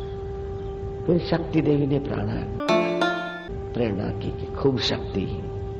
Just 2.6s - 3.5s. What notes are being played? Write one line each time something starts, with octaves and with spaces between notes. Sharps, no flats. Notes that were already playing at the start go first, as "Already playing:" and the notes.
Already playing: D4
F3 A3
F4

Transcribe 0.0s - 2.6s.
फिर शक्ति देवी ने प्राणा,